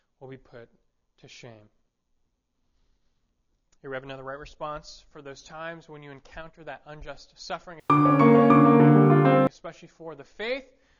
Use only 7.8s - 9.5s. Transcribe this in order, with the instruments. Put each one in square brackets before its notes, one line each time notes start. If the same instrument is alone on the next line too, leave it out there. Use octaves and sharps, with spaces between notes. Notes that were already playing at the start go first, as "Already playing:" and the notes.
[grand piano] D3 D6
C#4
A#3 C#6
C#4
D3 D6
A#3
D3
G3
F4
C4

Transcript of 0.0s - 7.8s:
will be put to shame. Here we have another right response for those times when you encounter that unjust suffering,